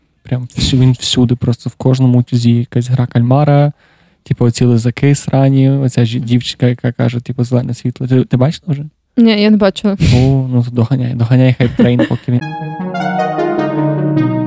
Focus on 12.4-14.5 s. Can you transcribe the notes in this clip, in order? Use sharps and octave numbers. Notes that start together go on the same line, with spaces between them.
D#3 G#5
D#3
F#3
F5
D#3 F#5
D#3 D#5
G#3 F4
D3 D#4
D3
F#3
B2 D#4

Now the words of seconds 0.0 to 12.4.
Прям всю, він всюди, просто в кожному тюзі якась гра кальмара, типу, оці лизаки срані, оця ж дівчинка, яка каже, типу, зелене світло. Ти, ти бачила вже? Ні, я не бачила. О, ну доганяй, доганяй hype train, поки він.